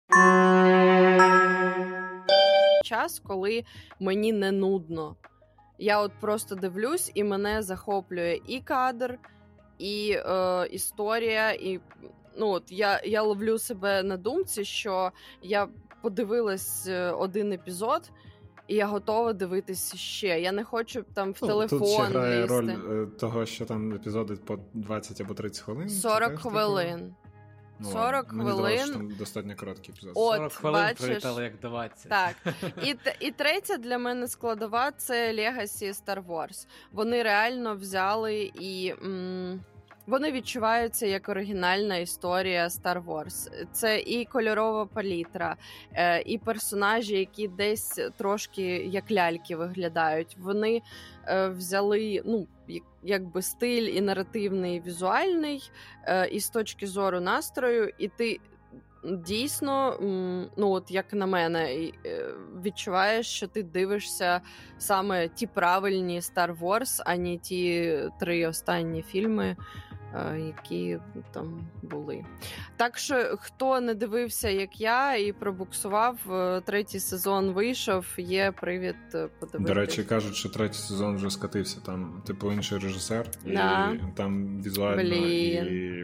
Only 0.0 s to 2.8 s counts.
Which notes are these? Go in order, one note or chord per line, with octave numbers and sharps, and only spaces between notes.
F#3 C6 C#6 A6
A#5 E6 G#6
D5 G5 G7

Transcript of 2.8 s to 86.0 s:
час, коли мені не нудно. Я от просто дивлюсь, і мене захоплює і кадр, і е, історія, і ну от я я ловлю себе на думці, що я подивилась е, один епізод. І я готова дивитися ще. Я не хочу там в ну, телефон. Тут ще грає лізти. роль е, того, що там епізоди по 20 або 30 хвилин. 40 хвилин. Ну, 40 хвилин. Здавалося, що там достатньо короткий епізод. От, 40 хвилин бачиш, пролітали як 20. Так. І і третя для мене складова це Legacy Star Wars. Вони реально взяли і. М- вони відчуваються як оригінальна історія Star Wars. Це і кольорова палітра, е, і персонажі, які десь трошки як ляльки виглядають. Вони е, взяли ну, якби стиль і наративний, і візуальний, е, і з точки зору настрою, і ти. Дійсно, ну от як на мене, відчуваєш, що ти дивишся саме ті правильні Star Wars, а не ті три останні фільми, Е, які там були. Так що, хто не дивився, як я, і пробуксував, е, третій сезон вийшов, є привід е, подивитися. До речі, кажуть, що третій сезон вже скатився. Там, типу, інший режисер, да. і там візуально Блін. і